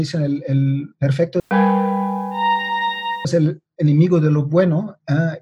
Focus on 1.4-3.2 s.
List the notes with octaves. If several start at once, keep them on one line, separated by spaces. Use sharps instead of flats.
G3 A#4 B4 G5 G#5
A#5